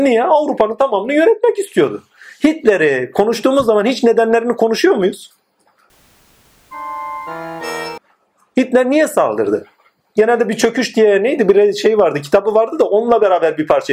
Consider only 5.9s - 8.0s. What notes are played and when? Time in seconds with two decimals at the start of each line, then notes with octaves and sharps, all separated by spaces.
6.72 D4 D#4 C6
7.27 E3 F4 A#5 F6
7.61 E2 A#4 D#5 A#5 E6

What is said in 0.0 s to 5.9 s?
Niye? Avrupa'nın tamamını yönetmek istiyordu. Hitler'i konuştuğumuz zaman hiç nedenlerini konuşuyor muyuz?